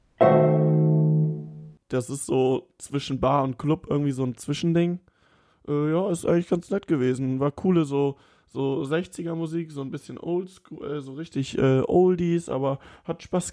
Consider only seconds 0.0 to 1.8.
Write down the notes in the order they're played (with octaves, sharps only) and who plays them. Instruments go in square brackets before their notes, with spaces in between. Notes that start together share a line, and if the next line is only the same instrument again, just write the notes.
[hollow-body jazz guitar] D#3 A3 F#4 C5 E5